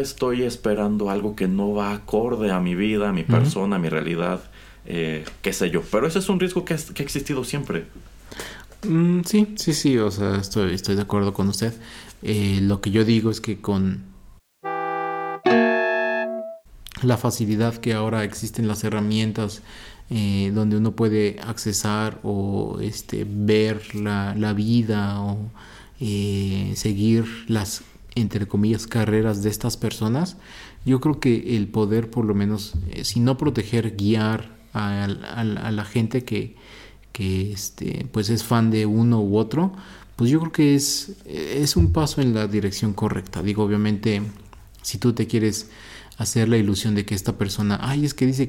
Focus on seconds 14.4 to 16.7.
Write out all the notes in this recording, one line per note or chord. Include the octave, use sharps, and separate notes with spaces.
E3 G4
A#3 F#4 E5 G#5 A5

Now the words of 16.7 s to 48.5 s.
la facilidad que ahora existen las herramientas eh, donde uno puede accesar o este, ver la, la vida o seguir las entre comillas carreras de estas personas yo creo que el poder por lo menos si no proteger guiar a la gente que, que este, pues es fan de uno u otro, pues yo creo que es, es un paso en la dirección correcta. Digo, obviamente, si tú te quieres hacer la ilusión de que esta persona, ay, es que dice